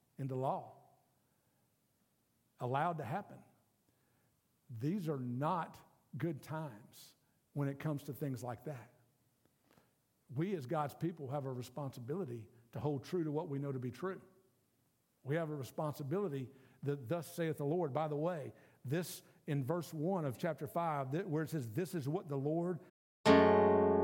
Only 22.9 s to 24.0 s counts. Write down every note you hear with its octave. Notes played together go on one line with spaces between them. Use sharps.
F#2 G#3 A3